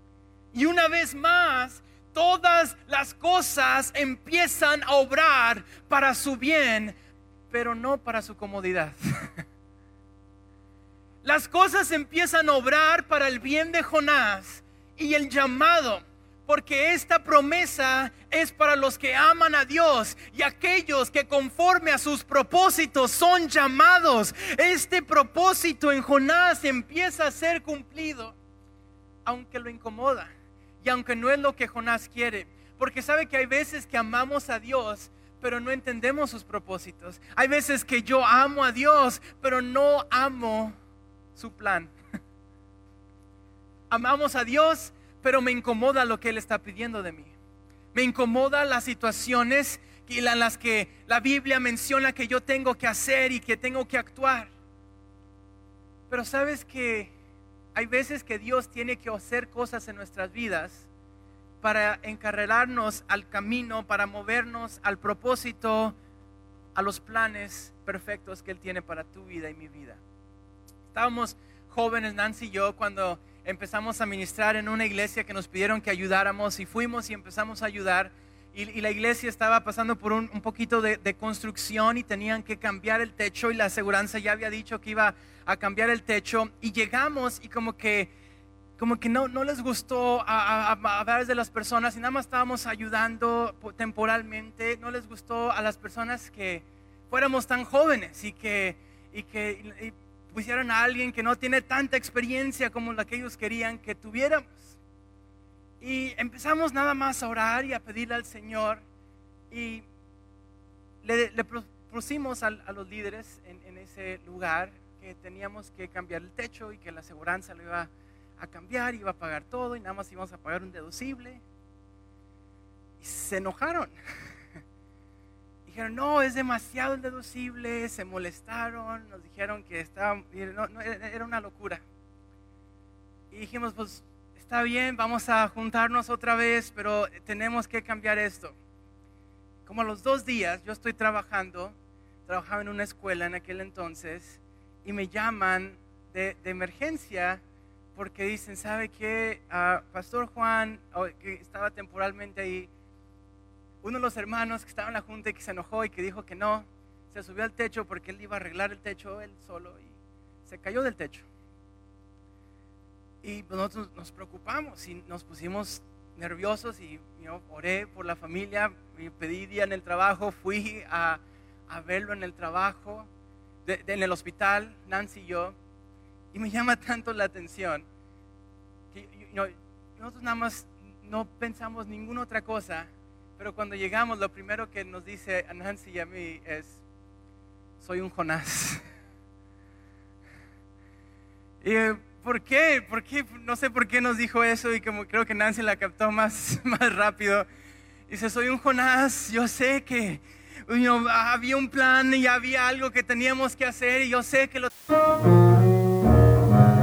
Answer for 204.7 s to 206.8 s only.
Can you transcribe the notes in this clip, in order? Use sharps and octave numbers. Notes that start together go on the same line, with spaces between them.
D#4
A#2 F3
F#3
A#1 D#2
G#2 C3